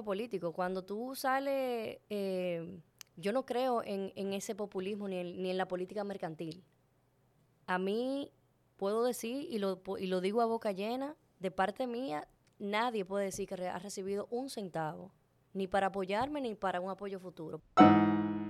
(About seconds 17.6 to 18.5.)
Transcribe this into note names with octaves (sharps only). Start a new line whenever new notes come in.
G#2 E3 F#5 E6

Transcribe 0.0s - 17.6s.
políticos. Cuando tú sales, eh, yo no creo en, ese populismo ni en, ni en la política mercantil. A mí puedo decir, y lo, y lo digo a boca llena, de parte mía, nadie puede decir que ha recibido un centavo, ni para apoyarme ni para un apoyo futuro,